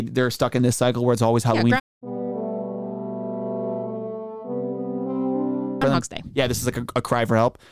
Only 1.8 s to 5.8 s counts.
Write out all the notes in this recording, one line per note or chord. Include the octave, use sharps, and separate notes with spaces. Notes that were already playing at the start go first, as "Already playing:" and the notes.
B2 G3 B3
A3
A3
A3
C3 G3 B3
B3
C4
D4